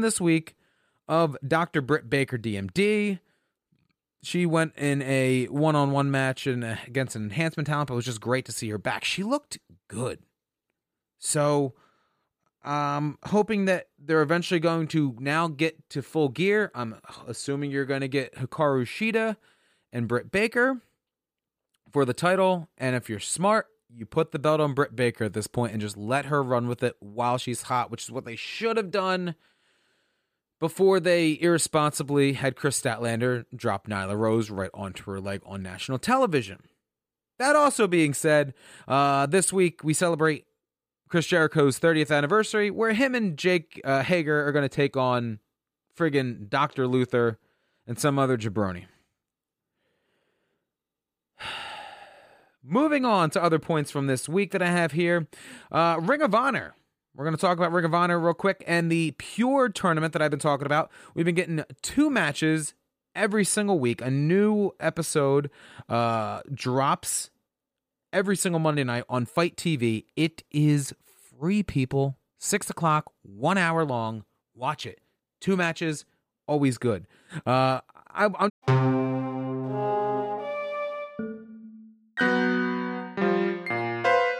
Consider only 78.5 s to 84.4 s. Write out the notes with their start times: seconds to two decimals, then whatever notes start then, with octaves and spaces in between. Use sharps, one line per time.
78.68 C3 C4
79.68 G#3
80.41 D5
81.19 A3
82.17 F#3 B3 F#6 G6 A#6
83.17 F3 G3
83.66 A#2 C7
84.04 B4 C5 F5